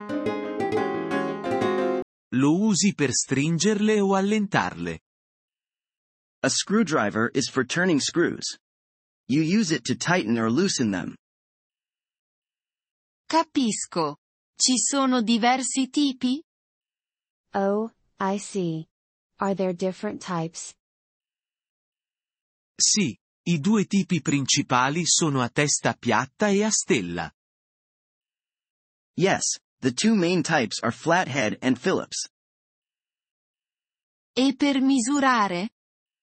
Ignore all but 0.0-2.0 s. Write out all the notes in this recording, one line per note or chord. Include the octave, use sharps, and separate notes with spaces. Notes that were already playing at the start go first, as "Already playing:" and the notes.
Already playing: G#3
C4 D4 D#4
G#3 G#4
C4 D#4
E3 G4
G#4
G#3 C#4 F#4 G4
E3
G#3 C#4 F#4
G#3
C4 F4
G4
G#3 F#4
C4 F4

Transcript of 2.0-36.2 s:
Lo usi per stringerle o allentarle. A screwdriver is for turning screws. You use it to tighten or loosen them. Capisco. Ci sono diversi tipi? Oh, I see. Are there different types? Sì, i due tipi principali sono a testa piatta e a stella. Yes, the two main types are flathead and Phillips. E per misurare?